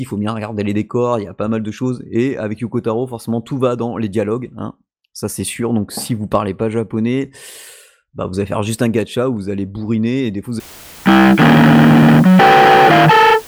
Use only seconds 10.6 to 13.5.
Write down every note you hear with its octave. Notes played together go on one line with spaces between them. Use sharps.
G3 E4
D3 D#3 A#3 C#4
F#3
F#4 A4 B4 C#5 G5
D#3 E4 D5 F5
A4 A#4 A5